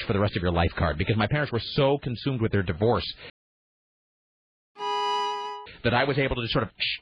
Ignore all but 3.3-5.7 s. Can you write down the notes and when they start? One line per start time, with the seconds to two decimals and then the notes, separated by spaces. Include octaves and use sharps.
4.79 G#4 B5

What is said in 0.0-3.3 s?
for the rest of your life card. Because my parents were so consumed with their divorce